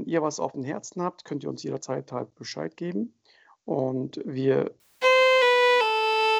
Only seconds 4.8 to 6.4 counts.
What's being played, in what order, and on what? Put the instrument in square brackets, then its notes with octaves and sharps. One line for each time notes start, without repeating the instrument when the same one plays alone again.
[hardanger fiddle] C5
B4
A4